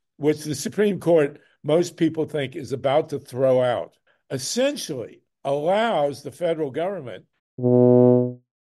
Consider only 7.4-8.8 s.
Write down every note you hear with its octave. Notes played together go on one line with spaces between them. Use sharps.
B2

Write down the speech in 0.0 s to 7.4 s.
which the Supreme Court most people think is about to throw out, essentially allows the federal government